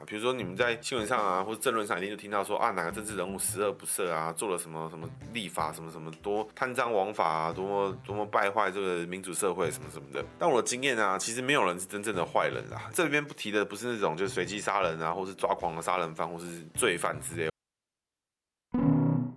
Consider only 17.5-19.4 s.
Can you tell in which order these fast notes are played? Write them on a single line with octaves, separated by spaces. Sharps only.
B3 C#4 D#3 B2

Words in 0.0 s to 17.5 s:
比如说你们在新闻上啊，或者政论上一定就听到说啊，哪个政治人物十恶不赦啊，做了什么什么。立法什么什么多贪赃枉法啊，多么多么败坏这个民主社会什么什么的。但我的经验啊，其实没有人是真正的坏人啦。这里边不提的不是那种就是随机杀人啊，或是抓狂的杀人犯，或是罪犯之类。